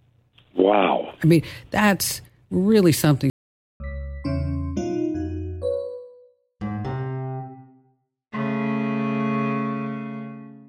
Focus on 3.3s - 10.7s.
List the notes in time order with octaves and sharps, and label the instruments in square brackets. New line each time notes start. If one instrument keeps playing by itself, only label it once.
[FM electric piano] C#2 B6
E2 C#3 C#4 C6
B2 F#3 D#4 F4
F2 D#4 F#4
B4 C#5
[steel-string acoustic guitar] G#2
C3
[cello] C#3 A3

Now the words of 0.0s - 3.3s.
Wow. I mean, that's really something.